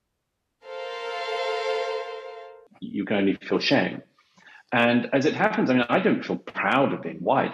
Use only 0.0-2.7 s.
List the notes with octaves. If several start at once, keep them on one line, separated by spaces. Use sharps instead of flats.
A4 A#4 C5 F5